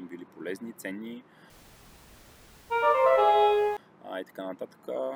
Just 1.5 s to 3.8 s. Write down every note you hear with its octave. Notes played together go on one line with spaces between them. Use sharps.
A#4
D5
C5
E5
G#4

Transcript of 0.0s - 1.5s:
им били полезни, ценни